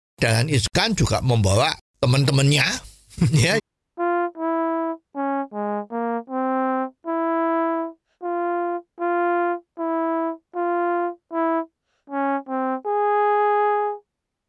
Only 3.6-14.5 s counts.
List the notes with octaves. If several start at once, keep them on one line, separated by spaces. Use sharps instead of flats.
F4
E4
C#4
G#3
A#3
C4
E4
F4
F4
E4
F4
E4
C#4
C4
G#4